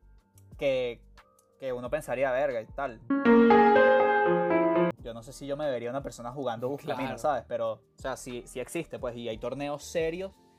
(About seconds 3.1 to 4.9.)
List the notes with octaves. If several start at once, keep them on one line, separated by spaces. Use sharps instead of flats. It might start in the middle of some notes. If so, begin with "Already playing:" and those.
Already playing: C#4
A#3
G#4
C5
G#4
F3
E4
F3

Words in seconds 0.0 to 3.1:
que, que, uno pensaría, verga y tal.